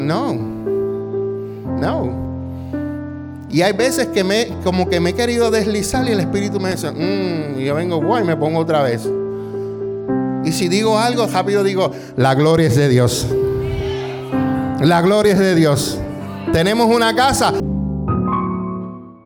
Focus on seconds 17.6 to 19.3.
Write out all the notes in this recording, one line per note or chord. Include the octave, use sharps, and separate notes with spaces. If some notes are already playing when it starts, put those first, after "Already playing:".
Already playing: D2 D3 G3 C4
A2 F#3 B3 D#6
C6
C#6